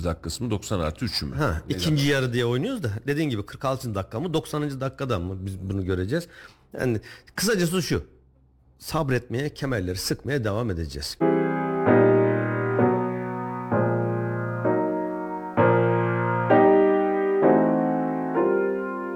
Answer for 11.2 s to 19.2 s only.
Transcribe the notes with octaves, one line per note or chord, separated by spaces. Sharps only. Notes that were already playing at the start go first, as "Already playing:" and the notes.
Already playing: E3 G3 C4 E4 G#4
A#2 G3 B3 D#4
B2 F#3 B3
A#2 F3 G#3
F#3 A#3 D#4
A#2 F3 A#3
G3 B3 D#4 G4
E3 A3 C4 D#4 F#4
G3 C4 F4 A#4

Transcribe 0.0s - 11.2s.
dakikası mı 90 artı 3 mü? Ha, ikinci yarı diye oynuyoruz da dediğin gibi 46. dakika mı 90. dakikada mı biz bunu göreceğiz. Yani kısacası şu sabretmeye kemerleri sıkmaya devam edeceğiz.